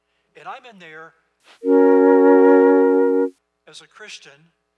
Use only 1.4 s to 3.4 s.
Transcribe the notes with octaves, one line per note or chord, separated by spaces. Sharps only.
C#4 F#4 A#4